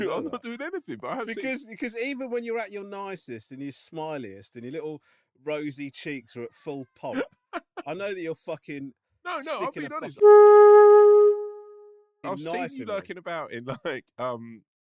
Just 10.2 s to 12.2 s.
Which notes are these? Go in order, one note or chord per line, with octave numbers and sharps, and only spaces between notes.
G#4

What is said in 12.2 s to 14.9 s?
I've seen you in me. lurking about in like um